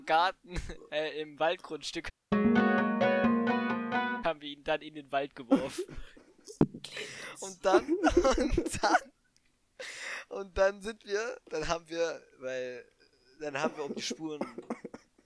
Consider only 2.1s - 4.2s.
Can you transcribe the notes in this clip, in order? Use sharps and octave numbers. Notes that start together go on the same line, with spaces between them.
F#3 G#3
A#3
G#3 B3 F#4 C#5
F#3
B3 F#4 C#5
F3 A#3
B3 F#4 B4
F3
B3 F#4 B4